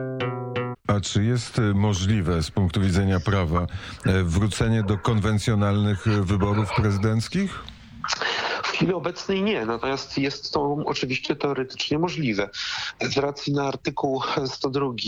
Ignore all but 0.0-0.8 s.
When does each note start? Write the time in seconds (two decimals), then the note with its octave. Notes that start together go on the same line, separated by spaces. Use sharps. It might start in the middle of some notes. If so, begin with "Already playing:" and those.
Already playing: C3
0.20 B2
0.56 B2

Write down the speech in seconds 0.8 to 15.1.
A czy jest e, możliwe z punktu widzenia prawa e, wrócenie do konwencjonalnych wyborów prezydenckich? Chwili obecnej nie, natomiast jest to oczywiście teoretycznie możliwe. Z racji na artykuł 102